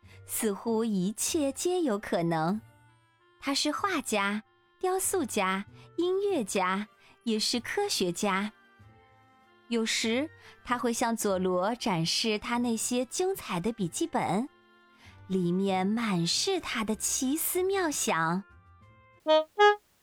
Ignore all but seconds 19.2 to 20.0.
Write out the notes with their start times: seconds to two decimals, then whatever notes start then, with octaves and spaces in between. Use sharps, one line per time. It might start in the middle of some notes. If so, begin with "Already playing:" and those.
19.28 D#4
19.59 G#4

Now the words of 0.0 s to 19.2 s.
似乎一切皆有可能。他是画家、雕塑家、音乐家，也是科学家。有时他会向佐罗展示他那些精彩的笔记本，里面满是他的奇思妙想。